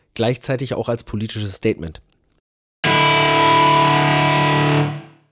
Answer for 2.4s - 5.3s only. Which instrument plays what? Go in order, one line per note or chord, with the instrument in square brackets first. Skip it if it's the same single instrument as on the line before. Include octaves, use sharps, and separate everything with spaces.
[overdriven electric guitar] D3 E4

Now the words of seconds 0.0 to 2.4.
gleichzeitig auch als politisches Statement.